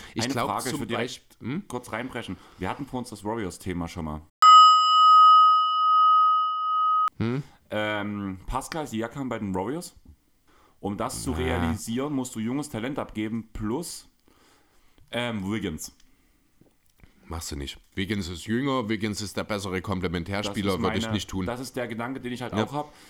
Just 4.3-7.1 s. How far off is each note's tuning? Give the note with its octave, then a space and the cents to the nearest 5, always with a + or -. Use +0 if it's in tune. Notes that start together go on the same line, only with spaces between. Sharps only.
D#6 +20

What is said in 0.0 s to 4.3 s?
Ich glaube, zum Beispiel. Hm? Kurz reinbrechen. Wir hatten vor uns das Warriors-Thema schon mal.